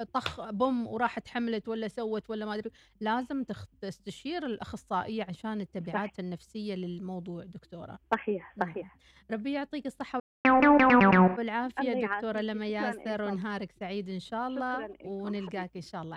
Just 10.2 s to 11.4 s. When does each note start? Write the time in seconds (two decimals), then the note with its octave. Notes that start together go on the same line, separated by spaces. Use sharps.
10.45 C4
10.62 D4
10.79 C4
10.90 B3
11.01 G3
11.12 F#3